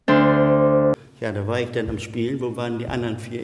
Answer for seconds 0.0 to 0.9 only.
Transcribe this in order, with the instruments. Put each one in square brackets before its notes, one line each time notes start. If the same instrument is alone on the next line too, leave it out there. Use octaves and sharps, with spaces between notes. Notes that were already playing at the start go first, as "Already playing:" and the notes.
[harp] D2 D4 C5 D5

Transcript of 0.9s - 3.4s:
ja, da war ich dann am Spielen, wo waren die anderen vier?